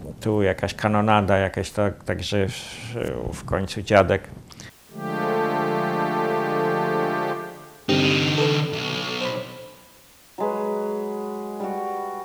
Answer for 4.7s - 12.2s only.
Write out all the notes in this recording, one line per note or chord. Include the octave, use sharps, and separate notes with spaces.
D3 F3 G#3 A3 G4
G2 D3 C4 D#4 G4
A4 B4
B1
C5 B5
F#3 G#3 B4
G3 F#4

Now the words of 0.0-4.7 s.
tu jakaś kanonada, jakaś tak, także w- w końcu dziadek,